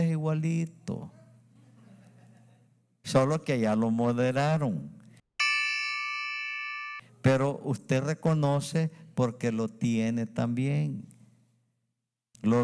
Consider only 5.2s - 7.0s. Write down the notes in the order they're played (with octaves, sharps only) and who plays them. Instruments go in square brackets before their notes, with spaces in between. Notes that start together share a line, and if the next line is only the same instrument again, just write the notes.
[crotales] D6 A6 C#7 D7 E7 F#7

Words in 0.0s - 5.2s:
es igualito. Solo que ya lo moderaron.